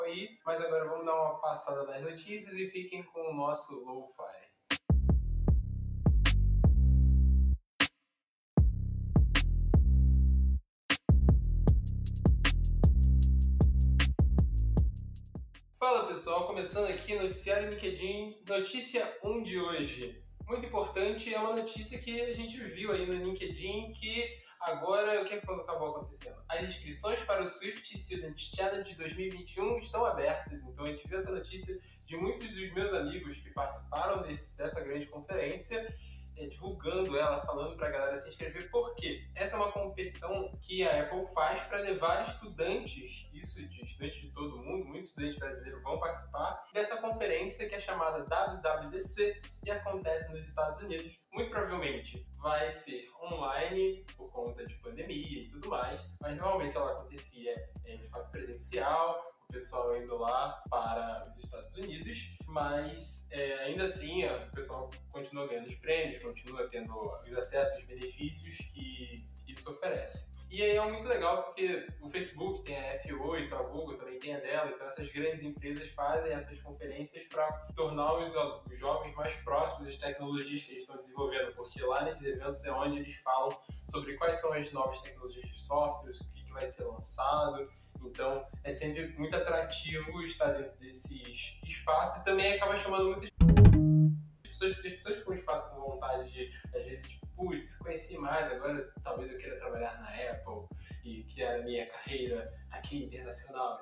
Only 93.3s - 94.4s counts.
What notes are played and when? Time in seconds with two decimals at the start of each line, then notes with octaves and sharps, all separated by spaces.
93.41 E3
93.49 E2
93.57 G#2
93.65 E3
93.73 D#3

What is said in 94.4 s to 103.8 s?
pessoas, porque as pessoas ficam de fato com vontade de, às vezes, tipo, putz, conheci mais, agora talvez eu queira trabalhar na Apple e que era a minha carreira aqui internacional